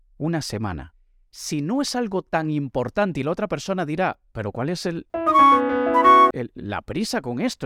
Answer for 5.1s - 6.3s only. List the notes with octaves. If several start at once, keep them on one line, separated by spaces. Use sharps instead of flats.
E4
D#4 D#6
C#6
C#4
B3
B3
E4
B5
F#4 C#6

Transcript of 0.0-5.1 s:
Una semana. Si no es algo tan importante y la otra persona dirá, pero ¿cuál es